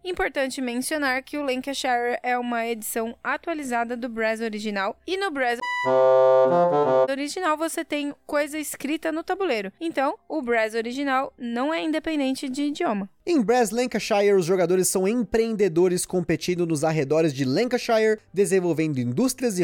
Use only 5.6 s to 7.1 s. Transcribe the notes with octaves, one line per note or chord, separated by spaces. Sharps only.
B5
C3
F3
D3
C3